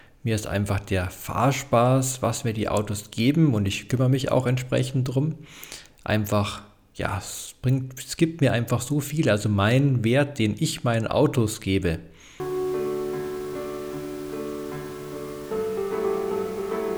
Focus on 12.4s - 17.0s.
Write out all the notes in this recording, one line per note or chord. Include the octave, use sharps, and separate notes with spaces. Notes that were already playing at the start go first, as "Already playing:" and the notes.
Already playing: D3 F#4
A3 D4
D3
A3 D4
D3
A3 D4
D3
A3 D4
G2 A4
G4
F#3 A3 E4 A4
G4
G2 A4
G4
F#3 A3 E4 A4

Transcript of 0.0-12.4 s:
mir ist einfach der Fahrspaß, was mir die Autos geben und ich kümmere mich auch entsprechend drum. Einfach, ja, es, bringt, es gibt mir einfach so viel. Also mein Wert, den ich meinen Autos gebe,